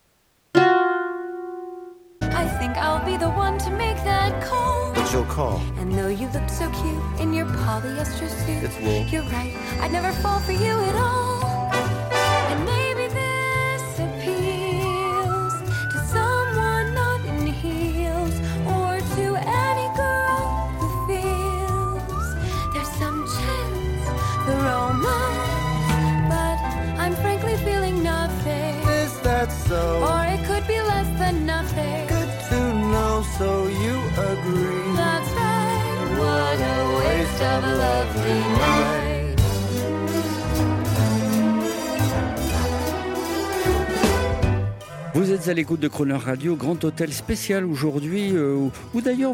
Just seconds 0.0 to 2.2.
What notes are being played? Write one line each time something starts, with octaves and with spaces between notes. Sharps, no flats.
F4 F#4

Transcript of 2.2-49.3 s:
I think I'll be the one to make that call. But you'll call. And though you look so cute in your polyester suit, It's wool. you're right. I'd never fall for you at all. And maybe this appeals to someone not in heels or to any girl who feels there's some chance, the romance. But I'm frankly feeling nothing. Is that so? Good to know, so you agree. That's right. What a waste of a lovely night. Vous êtes à l'écoute de Croner Radio, grand hôtel spécial aujourd'hui, euh, où, où d'ailleurs